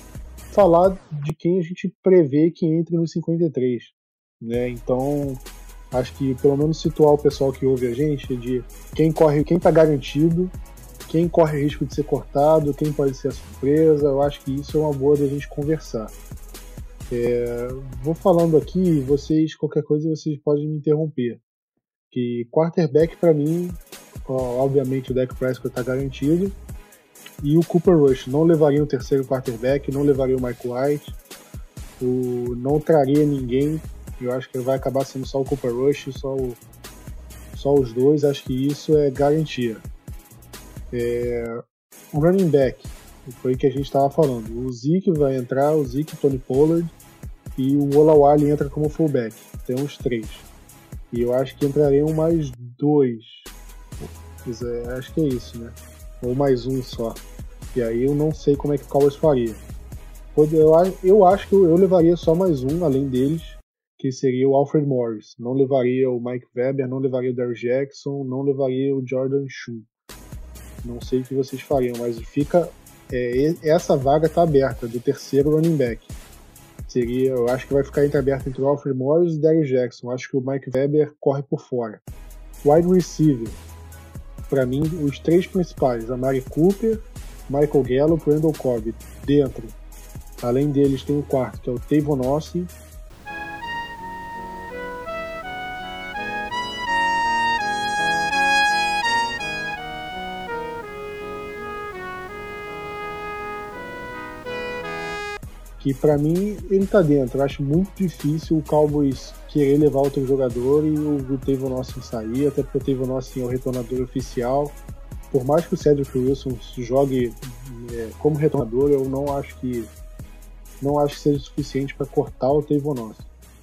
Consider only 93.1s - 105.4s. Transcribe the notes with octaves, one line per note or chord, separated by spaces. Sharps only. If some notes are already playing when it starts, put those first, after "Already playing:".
C#3 E3 G#3 C#4 E4 G#5
D#3 G#3 C#4 A#5
F#3 C#4 E4 A#5
A#2 F#3 A#3 E4
F#3 C#4 E4 B4
F#3 A#3 D#4 E5
C#3 F#3 B3 D#4 F#5
F#3 C#4 E4
A#2 G#3 B3 D#4 G#5
A#2 G#3 C#4 E4 B5
F#3 C#4 E4 A#5
A#2 A#3 D#4
B2 G#3 D#4 G#5
C#3 E3 G#3 D#4
F#3 C#4 E4 G#5
F#3 A#3 E4
B2 A#3 C#4 A#5
D#3 G#3 B3 E4 G#5
D#3 A#3 D#4 F#5
F#3 B3 D#4
E3 B3 D#4 A#4
C#3 F#3 C#4 G#4
A#2 F#3 C#4 E4
A#2 A#3 C#4
C#3 F#3 A#3 F#4
A#2 F#3 A#3 D#4 G#4
D#3 F#3 C#4 E4
E3 B3 D#4
B2 G#3 D#4
A#2 F#3 C#4 E4 B4
B2 G#3 D#4
B2 G#3 C#4 E4 B4
E3 B3 D#4 G#4